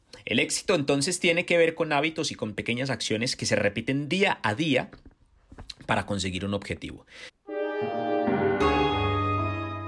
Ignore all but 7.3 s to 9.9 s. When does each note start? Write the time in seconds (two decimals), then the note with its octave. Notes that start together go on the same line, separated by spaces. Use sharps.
7.48 D#4 G4 G#4 D5
7.81 A#2
8.27 C#2 G2
8.60 D2 D4 G#4 B4 C#5 F#5
8.90 G2 D#5 D#6
9.38 E4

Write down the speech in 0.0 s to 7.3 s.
El éxito entonces tiene que ver con hábitos y con pequeñas acciones que se repiten día a día para conseguir un objetivo.